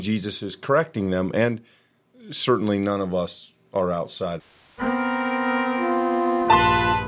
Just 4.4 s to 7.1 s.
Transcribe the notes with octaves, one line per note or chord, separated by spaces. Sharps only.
B3 C4 A#4
F4
A#1 G2 B4 A5 C6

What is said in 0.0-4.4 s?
Jesus is correcting them, and certainly none of us are outside